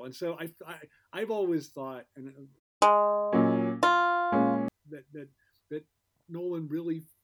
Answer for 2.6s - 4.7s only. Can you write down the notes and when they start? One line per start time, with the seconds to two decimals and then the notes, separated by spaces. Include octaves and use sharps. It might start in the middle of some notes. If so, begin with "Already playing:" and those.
2.82 G#3
3.33 A#2 F#3 C#4
3.83 F4
4.32 A#2 G#3 C#4